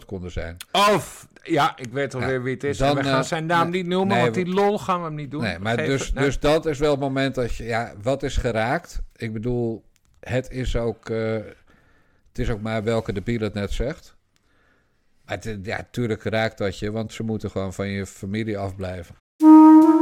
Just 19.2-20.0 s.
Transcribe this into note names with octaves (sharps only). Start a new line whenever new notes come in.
D#4
E4